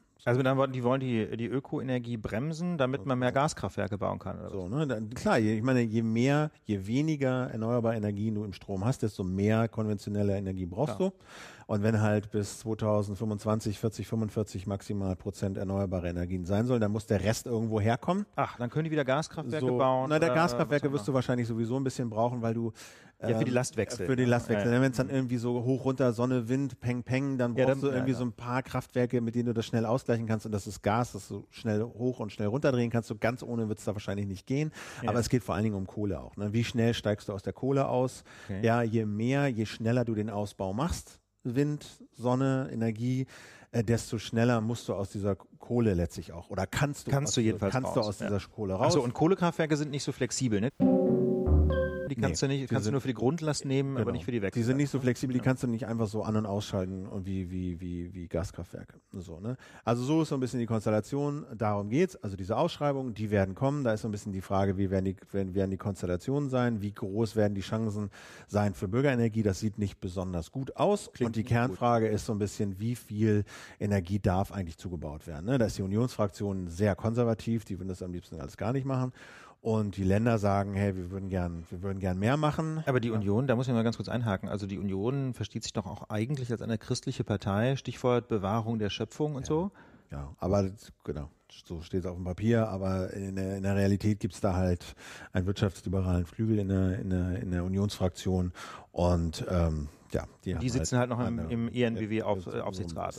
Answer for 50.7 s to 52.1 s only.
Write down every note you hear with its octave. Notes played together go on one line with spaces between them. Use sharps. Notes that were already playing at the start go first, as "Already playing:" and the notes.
F#3 G3 C4
C#3 A#3
D#2 D3
C5 G6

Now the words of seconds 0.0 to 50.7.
Also mit anderen die wollen die, die Ökoenergie bremsen, damit man mehr Gaskraftwerke bauen kann. Oder so, ne? Dann, klar, ich meine, je mehr, je weniger erneuerbare Energien du im Strom hast, desto mehr konventionelle Energie brauchst klar. du. Und wenn halt bis 2025, 40, 45 maximal Prozent erneuerbare Energien sein soll, dann muss der Rest irgendwo herkommen. Ach, dann können die wieder Gaskraftwerke so, bauen. Na, der Gaskraftwerke wirst du wahrscheinlich sowieso ein bisschen brauchen, weil du ja, für die ähm, Lastwechsel. Für die Lastwechsel. Ja, ja. Wenn es dann irgendwie so hoch, runter, Sonne, Wind, Peng, Peng, dann brauchst ja, dann, du irgendwie so ein paar Kraftwerke, mit denen du das schnell ausgleichen kannst. Und das ist Gas, das du schnell hoch und schnell runterdrehen kannst. So ganz ohne wird es da wahrscheinlich nicht gehen. Aber es geht vor allen Dingen um Kohle auch. Ne? Wie schnell steigst du aus der Kohle aus? Okay. Ja, je mehr, je schneller du den Ausbau machst, Wind, Sonne, Energie, äh, desto schneller musst du aus dieser Kohle letztlich auch oder kannst du kannst aus, du jedenfalls kannst raus, du aus ja. dieser Kohle raus. Also und Kohlekraftwerke sind nicht so flexibel, ne?